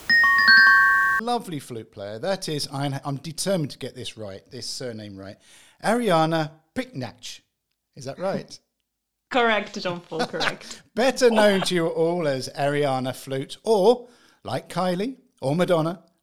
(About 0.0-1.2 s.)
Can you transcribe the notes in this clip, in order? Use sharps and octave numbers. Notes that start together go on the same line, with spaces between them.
A#6
C#6
A6
G6
A6
C#6 G6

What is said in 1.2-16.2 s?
lovely flute player. That is, I'm determined to get this right, this surname right, Ariana Picknach. Is that right? correct, Jean Paul, correct. Better known to you all as Ariana Flute, or like Kylie or Madonna,